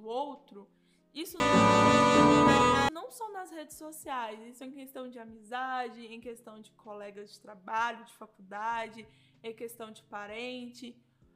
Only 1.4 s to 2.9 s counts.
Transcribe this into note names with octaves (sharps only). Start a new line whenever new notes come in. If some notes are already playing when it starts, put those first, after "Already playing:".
Already playing: A1 B3 D4
A2 F#3 A3 C#4
F#1
E2 D3 A3
E1 C#4
B3
C#4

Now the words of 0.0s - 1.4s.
outro, isso